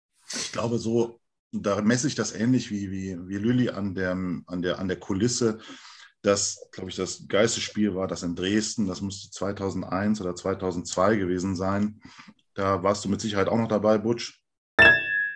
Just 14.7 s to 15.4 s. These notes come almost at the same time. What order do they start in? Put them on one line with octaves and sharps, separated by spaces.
A6 E7 G#6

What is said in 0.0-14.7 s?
ich glaube, so, da messe ich das ähnlich wie, wie, wie Lilly an der, an, der, an der Kulisse das, glaube ich, das geilste Spiel war das in Dresden. Das müsste 2001 oder 2002 gewesen sein. Da warst du mit Sicherheit auch noch dabei, Butch.